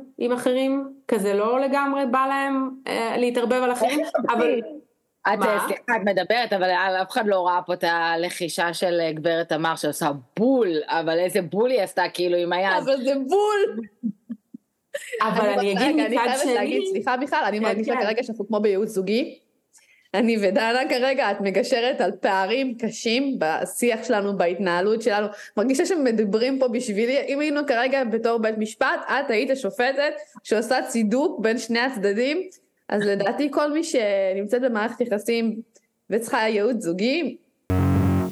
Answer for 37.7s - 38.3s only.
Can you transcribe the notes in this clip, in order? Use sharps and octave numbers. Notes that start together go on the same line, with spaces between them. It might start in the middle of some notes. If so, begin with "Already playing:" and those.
Already playing: F#2 F#3
C#3
G#2